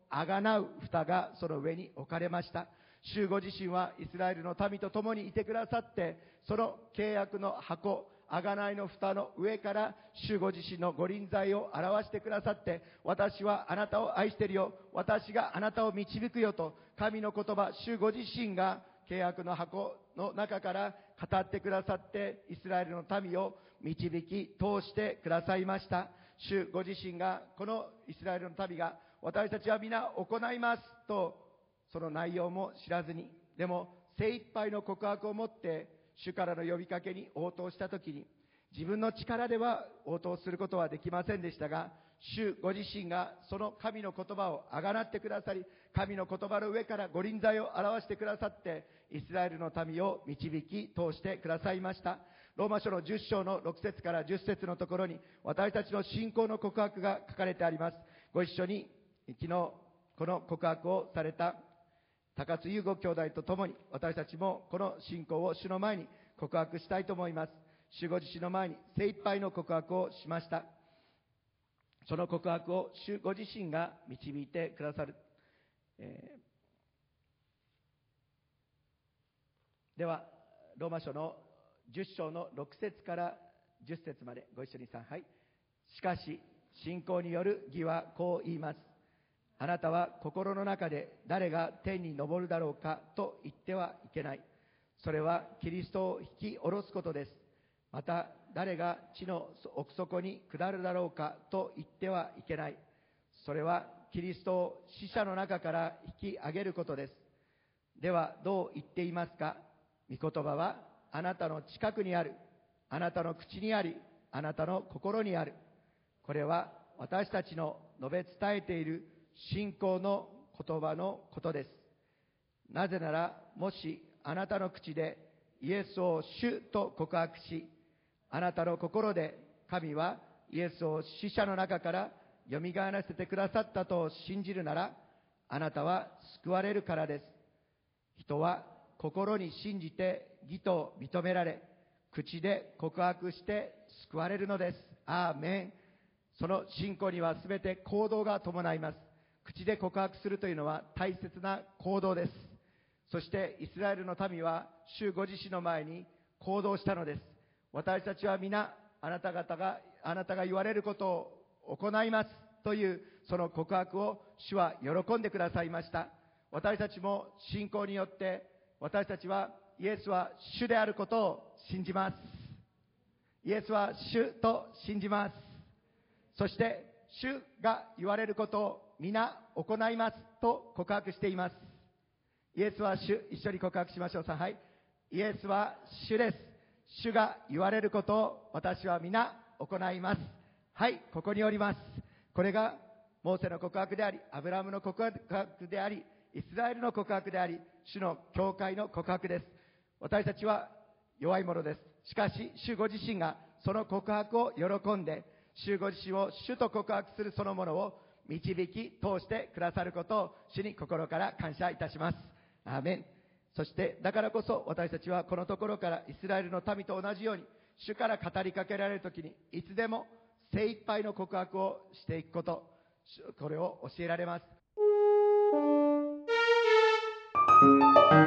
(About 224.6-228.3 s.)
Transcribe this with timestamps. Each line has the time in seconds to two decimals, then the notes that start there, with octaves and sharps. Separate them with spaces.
224.79 G#4
225.53 D4
226.26 A#4
226.62 A4
227.35 D6
227.48 D#6
227.62 C#3
227.81 A5
227.96 D5
228.11 D#3